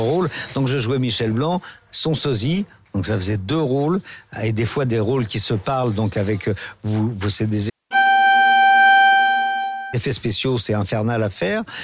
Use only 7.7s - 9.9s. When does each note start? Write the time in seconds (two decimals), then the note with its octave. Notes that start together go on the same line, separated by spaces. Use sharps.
7.93 G5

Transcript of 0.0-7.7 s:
rôle. Donc je jouais Michel Blanc, son sosie. Donc ça faisait deux rôles et des fois des rôles qui se parlent donc avec euh, vous, vous c'est des